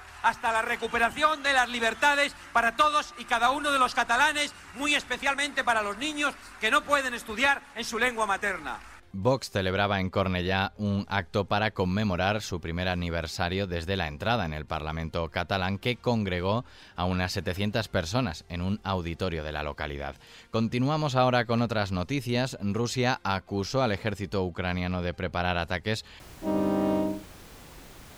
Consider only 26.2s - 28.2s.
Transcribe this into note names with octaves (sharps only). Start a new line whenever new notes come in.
G1 G2 G3 C4 D#4